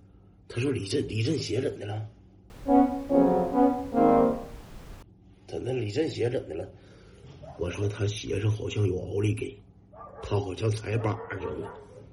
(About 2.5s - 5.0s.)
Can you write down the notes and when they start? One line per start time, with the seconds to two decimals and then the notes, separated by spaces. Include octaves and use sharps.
2.67 B3 C#4
3.09 F2 C#3 F#3 B3 C#4
3.51 B3 C#4
3.93 G#2 D#3 G3 A#3 C4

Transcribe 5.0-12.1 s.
怎的？李振鞋怎的了？”我说：“他鞋上好像有奥利给，他好像踩板上了。